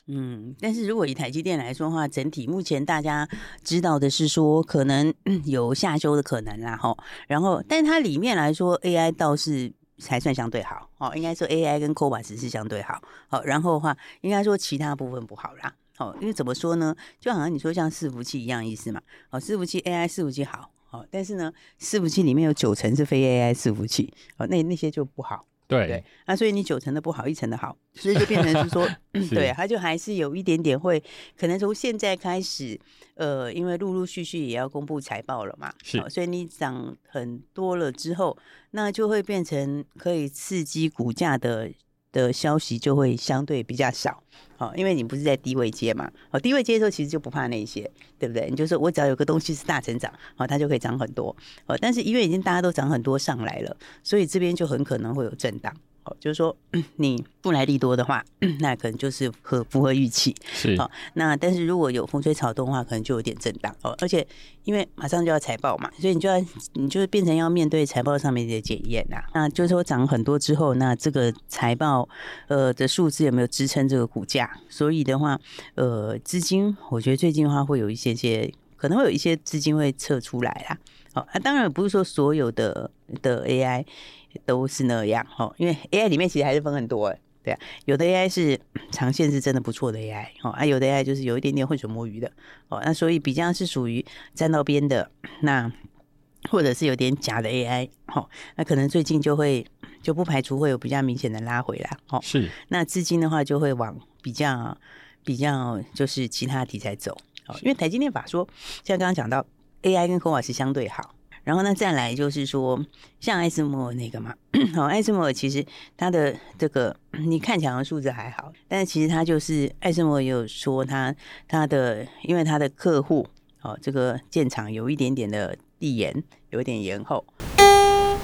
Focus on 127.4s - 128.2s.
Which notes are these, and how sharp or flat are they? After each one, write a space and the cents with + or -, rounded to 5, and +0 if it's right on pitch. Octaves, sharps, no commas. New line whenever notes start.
G4 +40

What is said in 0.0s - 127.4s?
嗯，但是如果以台积电来说的话，整体目前大家知道的是说，可能有下修的可能啦，哈。然后，但是它里面来说，AI 倒是才算相对好哦，应该说 AI 跟 CoWoS 是相对好。好，然后的话，应该说其他部分不好啦。好，因为怎么说呢？就好像你说像伺服器一样意思嘛。好，伺服器 AI 伺服器好。但是呢，伺服器里面有九成是非 AI 伺服器，哦，那那些就不好。对，对，那所以你九成的不好，一成的好，所以就变成是说， 是对，它就还是有一点点会，可能从现在开始，呃，因为陆陆续续也要公布财报了嘛，是，所以你涨很多了之后，那就会变成可以刺激股价的。的消息就会相对比较少，好，因为你不是在低位接嘛，好，低位接的时候其实就不怕那些，对不对？你就说我只要有个东西是大成长，好，它就可以涨很多，好，但是因为已经大家都涨很多上来了，所以这边就很可能会有震荡。哦，就是说你不来利多的话，那可能就是合符合预期是好。那但是如果有风吹草动的话，可能就有点震荡哦。而且因为马上就要财报嘛，所以你就要你就是变成要面对财报上面的检验呐。那就是说涨很多之后，那这个财报呃的数字有没有支撑这个股价？所以的话，呃，资金我觉得最近的话会有一些些，可能会有一些资金会撤出来啦。好，那当然不是说所有的 的 AI。都是那样哦，因为 AI 里面其实还是分很多哎，对啊，有的 AI 是 长线是真的不错的 AI 哦，啊，有的 AI 就是有一点点浑水摸鱼的 哦，那所以比较是属于站到边的，那 或者是有点假的 AI 哦，那可能最近就会 就不排除会有比较明显的拉回来哦，是，那资金的话就会往比较比较就是其他题材走哦，因为台积电法说像刚刚讲到 AI 跟 CoWoS 是相对好。然后呢，再来就是说，像艾斯莫那个嘛，好，艾斯莫其实他的 这个你看起来数字还好，但是其实他就是艾斯莫有说他他的，因为他的客户哦，这个建厂有一点点的递延，有一点延后。